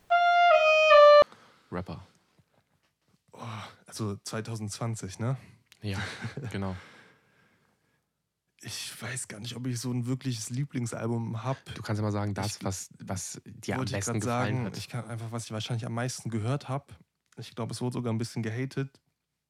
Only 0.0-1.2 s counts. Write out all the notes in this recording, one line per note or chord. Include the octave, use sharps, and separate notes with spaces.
F5
D#5
D5